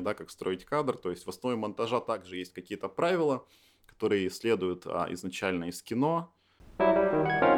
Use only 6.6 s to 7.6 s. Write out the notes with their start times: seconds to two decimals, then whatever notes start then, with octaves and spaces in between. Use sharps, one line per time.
6.80 F#3 G3 E4
6.96 G3
7.13 D#3
7.26 F#5 G#6
7.42 C4 C#4 D#4 F4 A#4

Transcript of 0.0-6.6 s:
да, как строить кадр. То есть в основе монтажа также есть какие-то правила, которые следуют а, изначально из кино.